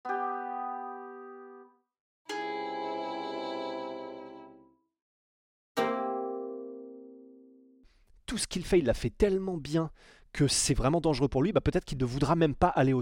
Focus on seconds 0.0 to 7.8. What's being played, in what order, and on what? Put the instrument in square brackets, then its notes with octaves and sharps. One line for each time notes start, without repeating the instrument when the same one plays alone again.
[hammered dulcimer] B3 G4
[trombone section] C#2 C3 [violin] E4 [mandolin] G#4
[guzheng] A#3 C4 E4 G4 A#4